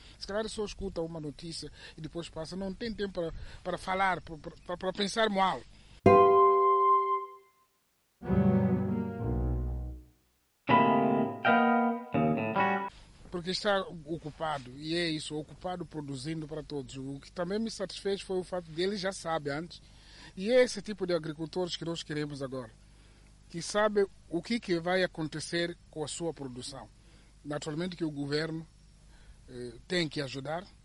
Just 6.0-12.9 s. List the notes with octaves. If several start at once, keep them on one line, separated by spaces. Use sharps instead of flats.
G4 B4 F5 C6
D2 G2 B2 F#3 G3 B3
A#3
B1
D2 A2 C3 G#3 A#3 B5
A#3 B3 D4 D#5 F5 G5
D#2 C#3
A2
G3 C#4 F#4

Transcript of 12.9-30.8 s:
porque está ocupado e é isso, ocupado produzindo para todos. O que também me satisfez foi o fato de ele já sabe antes e é esse tipo de agricultores que nós queremos agora, que sabe o que, que vai acontecer com a sua produção. Naturalmente que o governo eh, tem que ajudar,